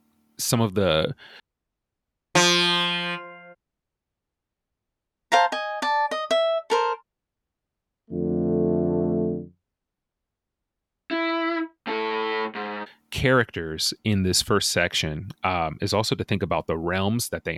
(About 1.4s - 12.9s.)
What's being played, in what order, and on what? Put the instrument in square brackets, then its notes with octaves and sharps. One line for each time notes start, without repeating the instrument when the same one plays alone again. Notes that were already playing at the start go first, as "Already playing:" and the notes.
[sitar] F3
[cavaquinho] C5 F5 A5 A#5
D#5 G#5
D5 A5
D#5
E5
A4 A#4 C5
[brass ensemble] F2 D3 A3
[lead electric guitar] E4
A2 A4
G#2